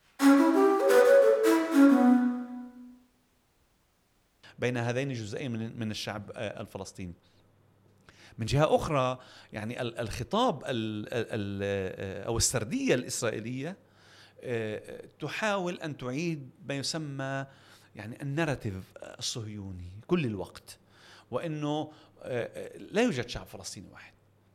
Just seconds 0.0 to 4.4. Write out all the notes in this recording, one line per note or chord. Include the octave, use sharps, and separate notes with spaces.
C#4
E4
G4
C#5
B4
C#5
A4
E4
C#4
B3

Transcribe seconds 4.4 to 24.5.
بين هذين الجزئين من الشعب آه، الفلسطيني. من جهة أخرى يعني الخطاب أو السردية الإسرائيلية آه، تحاول أن تعيد ما يسمى يعني النراتيف الصهيوني كل الوقت وإنه آه، لا يوجد شعب فلسطيني واحد.